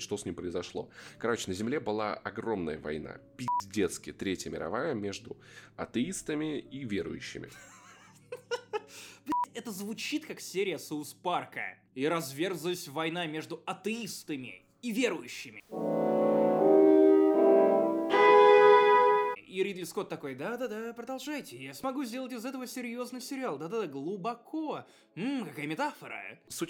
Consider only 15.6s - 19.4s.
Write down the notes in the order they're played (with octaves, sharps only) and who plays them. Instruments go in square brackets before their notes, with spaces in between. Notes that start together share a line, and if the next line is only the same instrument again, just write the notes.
[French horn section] D#3 E3 F#3 A3 C4 D4
D#4 G4
D#3 G3 A3 C4 E4
[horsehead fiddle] G#4 B4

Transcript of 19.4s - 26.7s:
И Ридли Скотт такой, да-да-да, продолжайте, я смогу сделать из этого серьезный сериал, да-да-да, глубоко. Ммм, какая метафора. Суть